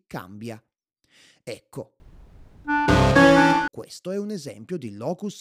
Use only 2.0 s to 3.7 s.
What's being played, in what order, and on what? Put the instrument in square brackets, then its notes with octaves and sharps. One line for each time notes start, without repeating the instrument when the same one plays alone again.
[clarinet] D4
[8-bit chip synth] B1 G2 C3 [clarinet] F3
[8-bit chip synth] E3 C#4 [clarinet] C#5
[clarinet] D4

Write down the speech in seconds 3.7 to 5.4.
questo è un esempio di locus